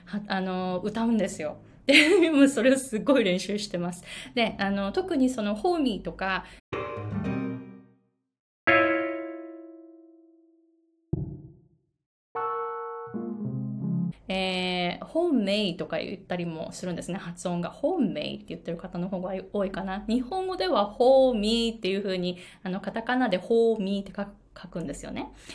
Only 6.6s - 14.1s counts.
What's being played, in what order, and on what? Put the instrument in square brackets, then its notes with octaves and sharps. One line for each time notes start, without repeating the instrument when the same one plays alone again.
[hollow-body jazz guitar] G4 G#4 A#4 C5 D5
G#2
D#2 G3 A3
B2 G3 C4 A#4 D#5
[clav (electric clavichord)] E4 F4 C#5 D#5 F5
[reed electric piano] A#4 F#5 A5 C#6 E6 F#6
G#3 A#3 F4
C3 G#3
C#3 F3 G#3